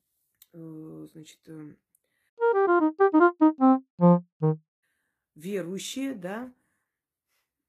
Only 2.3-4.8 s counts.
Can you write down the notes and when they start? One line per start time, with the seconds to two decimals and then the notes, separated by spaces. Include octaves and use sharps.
2.40 A#4
2.54 G4
2.67 F4
2.81 D#4
3.00 G4
3.14 D#4
3.20 F4
3.41 D#4
3.61 C4
4.01 F3
4.42 D#3